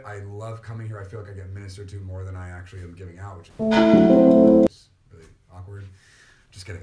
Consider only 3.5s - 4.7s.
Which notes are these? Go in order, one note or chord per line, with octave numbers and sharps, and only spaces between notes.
A3
E4
F#3
C4
A3
E4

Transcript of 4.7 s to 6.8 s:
is really awkward. Just kidding.